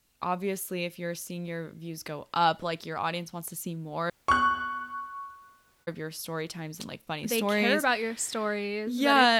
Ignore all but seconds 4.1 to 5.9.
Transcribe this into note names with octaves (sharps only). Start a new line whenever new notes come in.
C#6 F#6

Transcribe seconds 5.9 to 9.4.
of your story times and like funny stories. they care about your stories. Yeah.